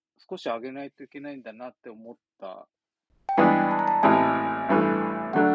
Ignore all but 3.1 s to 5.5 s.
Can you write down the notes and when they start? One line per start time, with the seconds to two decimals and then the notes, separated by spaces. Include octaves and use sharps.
3.29 G5
3.38 G2 E3 G#3 B3 D4 G#5
3.71 A5
3.79 A#5
3.88 A5
4.03 A1 A2 E3 G#3 C4 G#5
4.69 A1 G2 E3 A3
5.33 D3 F#3 A3 D4 F#5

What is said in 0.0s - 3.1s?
少し上げないといけないんだなって思った